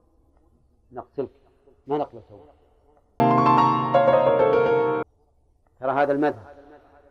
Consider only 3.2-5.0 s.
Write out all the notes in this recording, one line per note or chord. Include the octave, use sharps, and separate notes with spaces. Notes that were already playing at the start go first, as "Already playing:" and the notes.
Already playing: C3 D#3 A#3 A5 C6
C6
C#6
A5 C6
A#5 C#6
C#5 F5
C#5
C5 D#5
A#4 C#5
A4 C5
A#4
A#4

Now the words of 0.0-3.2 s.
نقتلك. ما نقبل توبة